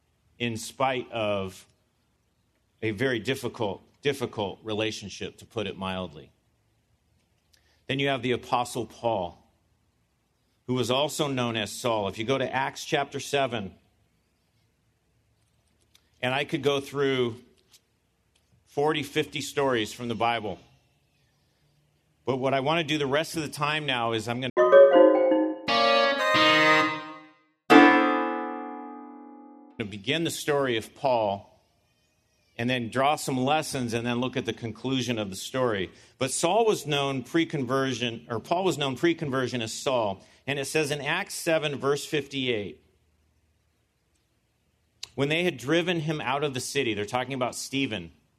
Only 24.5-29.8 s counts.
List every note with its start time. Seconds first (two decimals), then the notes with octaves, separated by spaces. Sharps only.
24.57 F#4 D#5 C#6 D#6
24.72 G#4 C#5 D6
24.91 D#4 F#4 C5 F5
25.15 G5
25.31 D#4
25.68 A#3 C#4 D5
26.19 C5 D#5 D#6
26.35 D#3
27.70 B3 C#4 D4 E4 A4 C5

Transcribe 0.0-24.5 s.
in spite of a very difficult, difficult relationship, to put it mildly. Then you have the Apostle Paul, who was also known as Saul. If you go to Acts chapter 7, and I could go through 40, 50 stories from the Bible. But what I want to do the rest of the time now is I'm going